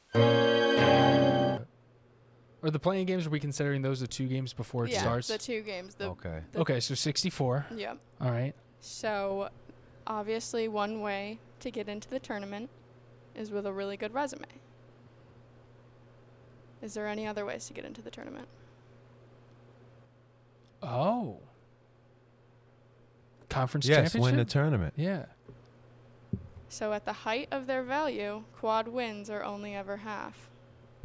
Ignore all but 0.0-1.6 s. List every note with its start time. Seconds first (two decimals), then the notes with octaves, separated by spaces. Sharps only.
0.15 A#2 C#4 G6
0.77 G2 C3 G#3